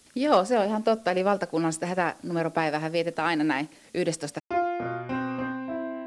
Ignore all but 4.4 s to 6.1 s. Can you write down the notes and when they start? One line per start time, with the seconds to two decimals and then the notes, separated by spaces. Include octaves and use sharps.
4.51 F4
4.80 B2
5.09 C4
5.38 C4
5.68 E4